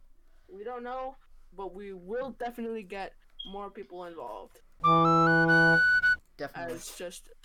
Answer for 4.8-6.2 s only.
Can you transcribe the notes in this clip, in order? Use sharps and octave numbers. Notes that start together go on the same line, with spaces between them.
E3 D6
E6
F#6
F#6
F#6